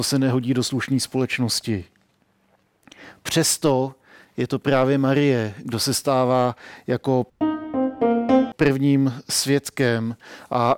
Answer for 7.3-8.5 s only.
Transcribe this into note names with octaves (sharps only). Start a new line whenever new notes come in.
D#4
C4
A#3
C4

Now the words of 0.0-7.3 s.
se nehodí do slušné společnosti. Přesto je to právě Marie, kdo se stává jako